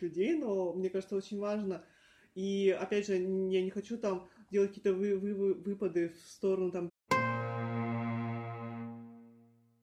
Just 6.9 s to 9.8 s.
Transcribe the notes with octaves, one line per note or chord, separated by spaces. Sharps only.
A#2 C5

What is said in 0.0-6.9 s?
людей, но мне кажется, очень важно и, опять же, я не хочу там делать какие-то вы, вы, выпады в сторону там